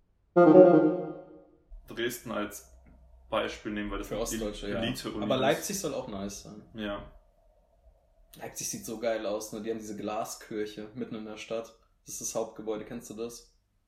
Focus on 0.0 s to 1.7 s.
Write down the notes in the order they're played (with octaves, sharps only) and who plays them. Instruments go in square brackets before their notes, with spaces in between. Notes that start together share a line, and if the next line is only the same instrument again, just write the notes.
[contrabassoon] F3
D#3
F#3
F3
D#3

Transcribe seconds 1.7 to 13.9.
Dresden als Beispiel nehmen, weil das Für eine Ostdeutsche, ja. Elite-Uni Aber ist. Leipzig soll auch nice sein. Ja. Leipzig sieht so geil aus, ne? Die haben diese Glaskirche mitten in der Stadt. Das ist das Hauptgebäude, kennst du das?